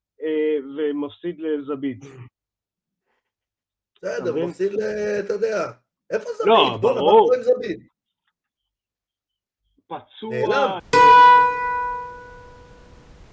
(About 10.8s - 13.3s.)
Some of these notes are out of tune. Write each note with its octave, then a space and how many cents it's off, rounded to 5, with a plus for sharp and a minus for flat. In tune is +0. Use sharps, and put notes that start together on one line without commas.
B4 -5